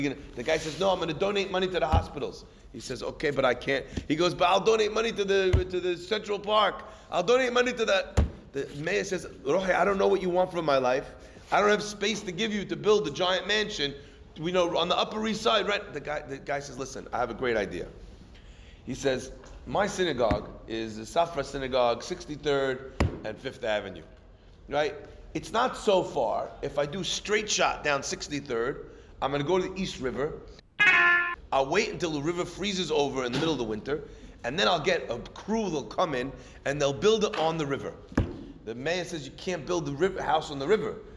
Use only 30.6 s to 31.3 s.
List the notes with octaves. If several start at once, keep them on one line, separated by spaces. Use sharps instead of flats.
G#4
F#4
F4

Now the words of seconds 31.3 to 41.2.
I'll wait until the river freezes over in the middle of the winter, and then I'll get a crew that'll come in and they'll build it on the river. The mayor says you can't build the river, house on the river.